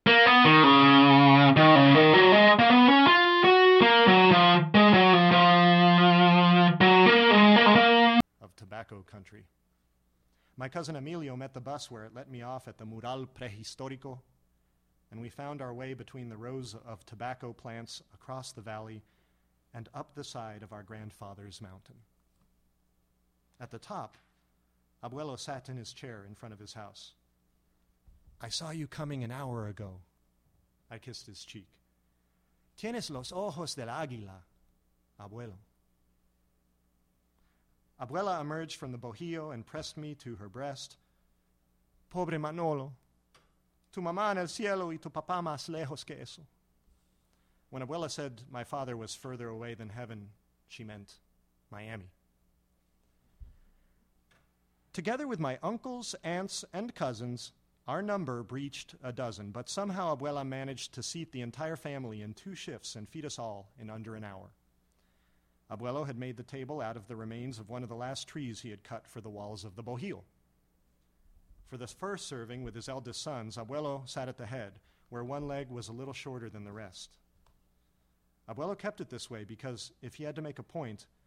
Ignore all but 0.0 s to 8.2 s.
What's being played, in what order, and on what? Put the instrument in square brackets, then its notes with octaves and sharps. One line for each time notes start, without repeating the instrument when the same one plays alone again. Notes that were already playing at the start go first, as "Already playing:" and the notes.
[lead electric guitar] A#3
B3
D#3
C#3
D#3
C#3
D#3
F#3
G#3
A#3
B3
C#4
F4
F#4
A#3
F#3
F3
G#3
F#3
F3
F3
F#3
A#3
G#3
A#3
G#3
A#3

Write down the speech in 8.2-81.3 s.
of tobacco country. My cousin Emilio met the bus where it let me off at the Mural Prehistórico, and we found our way between the rows of tobacco plants across the valley and up the side of our grandfather's mountain. At the top, Abuelo sat in his chair in front of his house. I saw you coming an hour ago. I kissed his cheek. Tienes los ojos del águila, abuelo. Abuela emerged from the bohío and pressed me to her breast. Pobre Manolo, tu mamá en el cielo y tu papá más lejos que eso. When Abuela said my father was further away than heaven, she meant Miami. Together with my uncles, aunts, and cousins, our number breached a dozen, but somehow Abuela managed to seat the entire family in two shifts and feed us all in under an hour. Abuelo had made the table out of the remains of one of the last trees he had cut for the walls of the bohío. For the first serving with his eldest sons, Abuelo sat at the head, where one leg was a little shorter than the rest. Abuelo kept it this way because if he had to make a point,